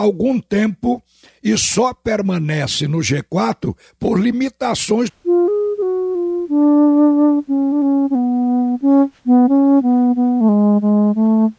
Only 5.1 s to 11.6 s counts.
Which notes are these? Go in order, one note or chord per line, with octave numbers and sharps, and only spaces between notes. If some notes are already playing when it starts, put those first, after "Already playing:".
F4
G#4
G#4
F#4
F4
D4
C#4
D4
C#4
C#4
B3
C#4
B3
C#4
B3
B3
A3
G#3
G#3
A3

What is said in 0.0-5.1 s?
algum tempo e só permanece no G4 por limitações